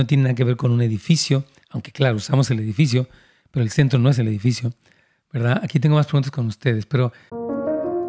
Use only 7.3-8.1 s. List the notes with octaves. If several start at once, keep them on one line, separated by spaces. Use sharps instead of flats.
A#3
C#4
D#4
F4